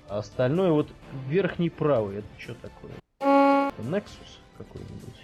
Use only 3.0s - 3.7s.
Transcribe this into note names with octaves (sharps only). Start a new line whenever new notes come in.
C#4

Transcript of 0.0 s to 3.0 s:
А остальное вот верхний правый, это что такое?